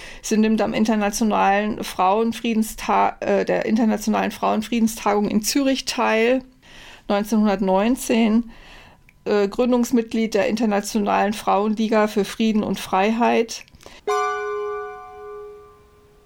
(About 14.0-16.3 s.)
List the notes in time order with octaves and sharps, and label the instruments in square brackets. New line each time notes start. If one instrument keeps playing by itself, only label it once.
[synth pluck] G#4 F#5 C6 D6 F#6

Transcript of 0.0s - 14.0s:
Sie nimmt am Internationalen Frauenfriedenstag, äh, der Internationalen Frauenfriedenstagung in Zürich teil. 1919 äh, Gründungsmitglied der Internationalen Frauenliga für Frieden und Freiheit.